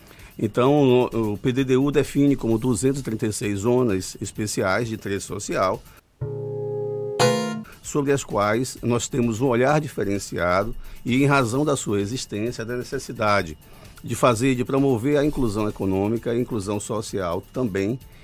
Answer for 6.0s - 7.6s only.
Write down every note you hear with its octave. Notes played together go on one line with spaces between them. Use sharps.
A#2 D3 F#3 C4 G#4
D#3 A3 F4 A#4 B4 G#5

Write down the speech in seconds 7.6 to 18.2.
sobre as quais nós temos um olhar diferenciado e, em razão da sua existência, da necessidade de fazer, de promover a inclusão econômica e a inclusão social também,